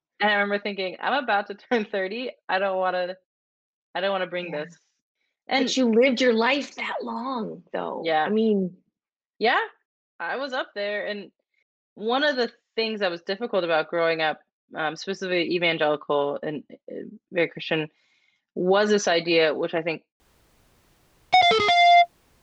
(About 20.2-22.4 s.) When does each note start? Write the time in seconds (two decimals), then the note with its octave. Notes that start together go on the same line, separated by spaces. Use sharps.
21.34 F#5
21.43 F5
21.51 A4
21.60 G#4
21.68 F5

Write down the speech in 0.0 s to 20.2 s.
And i remember thinking i'm about to turn 30 i don't want to i don't want to bring yeah. this. And but you lived your life that long though. Yeah. I mean yeah i was up there. And one of the things that was difficult about growing up, um, specifically evangelical and uh, very Christian, was this idea, which I think